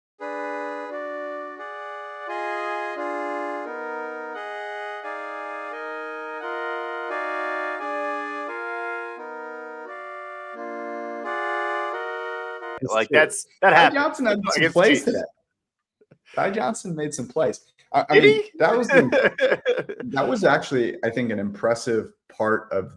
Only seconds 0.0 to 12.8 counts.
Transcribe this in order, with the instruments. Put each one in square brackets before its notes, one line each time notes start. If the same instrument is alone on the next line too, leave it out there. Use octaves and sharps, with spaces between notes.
[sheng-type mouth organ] D4 G#4 B4
D4 F#4 D5
G#4 D5 F#5
F4 G#4 D#5 G#5
D4 F4 G#4
B3 D#4 A#4
G#4 D#5 F#5
D#4 G#4 D5 F5 G#5
D#4 A#4 D#5 G#5
F4 A#4 D#5 F#5
D#4 F#4 D5 F5 G#5
D4 G#4 D5 G#5
F4 A#4 F5 G#5
B3 D#4 A#4
F#4 D5 F5
A#3 D4 F4
F4 G#4 D5 F#5
F#4 A#4 D#5 F#5
F4 A#4 D#5 F#5